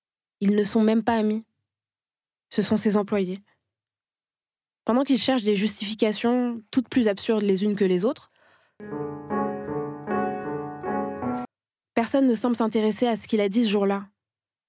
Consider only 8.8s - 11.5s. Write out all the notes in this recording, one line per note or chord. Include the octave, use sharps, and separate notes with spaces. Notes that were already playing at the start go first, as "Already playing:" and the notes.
Already playing: G#3
D3
G#3 C#4 F#4
D3
G#3 C#4 F#4
D3
G#3 C#4 F#4
B2